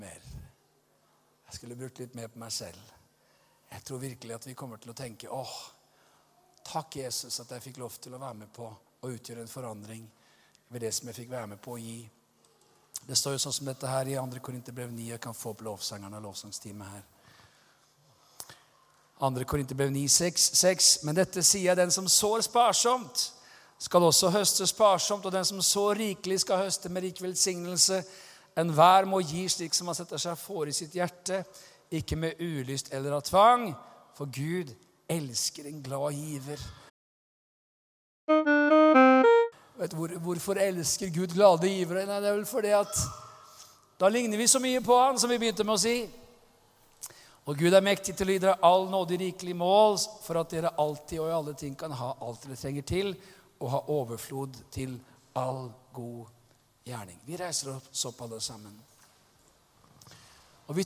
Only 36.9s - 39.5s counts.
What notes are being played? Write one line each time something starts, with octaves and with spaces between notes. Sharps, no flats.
D#4
D4
D#4
C4
A#4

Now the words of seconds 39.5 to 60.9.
Vet, hvor, hvorfor elsker Gud glade givere? Nei, det er vel fordi at da ligner vi så mye på han, som vi begynte med å si. Og Gud er mektig til å gi dere all nåde rikelig mål, for at dere alltid og i alle ting kan ha alt dere trenger til, og ha overflod til all god gjerning. Vi reiser oss opp, alle sammen. Og vi